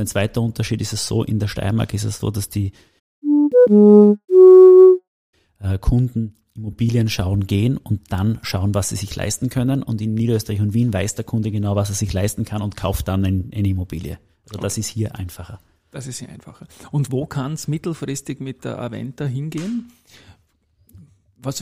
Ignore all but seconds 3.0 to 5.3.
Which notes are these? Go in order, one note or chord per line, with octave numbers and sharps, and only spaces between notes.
D4
B4
G#3
F#4